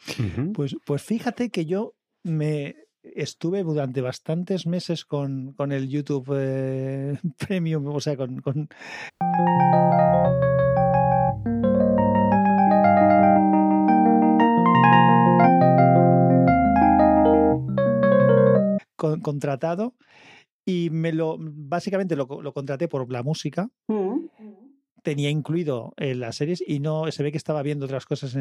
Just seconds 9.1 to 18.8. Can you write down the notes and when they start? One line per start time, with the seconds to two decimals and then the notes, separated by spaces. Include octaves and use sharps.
9.21 F3 G5
9.34 G#5
9.39 F3
9.47 A#5
9.56 C#3 G5
9.73 F3 D#5
9.90 F3 F5
9.99 D#5
10.08 D#2
10.13 C5
10.25 C3 C#5
10.42 C3 C#5
10.59 C2 C#5
10.77 F3 G5
10.94 C3 G#5
11.11 C2 G5
11.29 G#2
11.46 A#3
11.63 G3 C5
11.75 C#5
11.80 A#3 D#5
11.98 G#2 A#5
12.15 G3 A#5
12.32 G3 G#5
12.45 G#5
12.50 G3
12.58 G5
12.67 D#4 D#5
12.84 G2 F5
12.97 D#5
13.01 D#4
13.10 F5
13.19 G3 G5
13.36 D#4
13.53 D#4
13.71 D#4
13.88 A#3 G5
14.06 A#3
14.22 D#4
14.40 A#3 A#5
14.57 F3
14.66 C6
14.75 C3 A#5
14.84 G#5
14.91 F3 A#5
15.09 A#3
15.26 F3
15.40 F5
15.44 C4 G5
15.61 C3 D#5
15.78 C3 F5
15.95 F3
16.13 C3
16.30 C4
16.48 D#2 F5
16.65 G#3
16.76 G#5
16.81 D#4 G5
16.99 D#4 D#5
17.17 D#4
17.25 A#4
17.34 D#4
17.51 C3
17.68 G3
17.78 C#5
17.86 A#3
18.03 G3 C#5
18.12 C5
18.20 C3 C#5
18.29 A#4
18.37 G3 C5
18.46 C#5
18.55 G3 D#5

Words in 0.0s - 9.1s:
Pues, pues fíjate que yo me estuve durante bastantes meses con, con el YouTube eh, Premium, o sea, con, con,